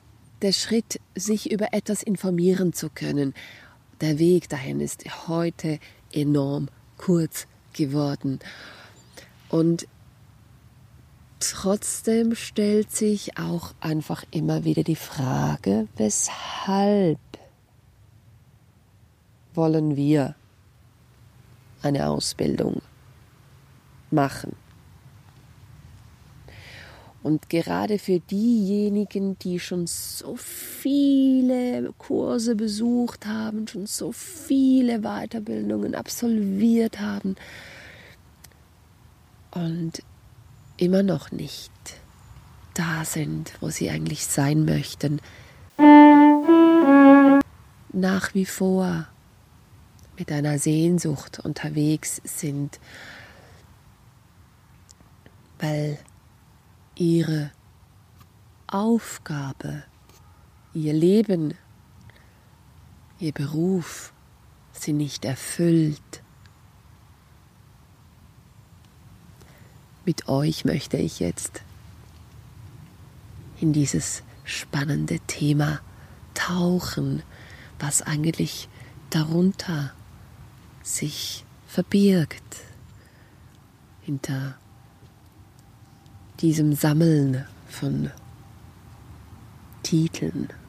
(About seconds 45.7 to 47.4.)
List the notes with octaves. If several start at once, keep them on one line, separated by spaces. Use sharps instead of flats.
D4
E4
C#4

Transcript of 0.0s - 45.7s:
der Schritt, sich über etwas informieren zu können. Der Weg dahin ist heute enorm kurz geworden. Und trotzdem stellt sich auch einfach immer wieder die Frage, weshalb wollen wir eine Ausbildung machen? Und gerade für diejenigen, die schon so viele Kurse besucht haben, schon so viele Weiterbildungen absolviert haben. Und immer noch nicht da sind, wo sie eigentlich sein möchten,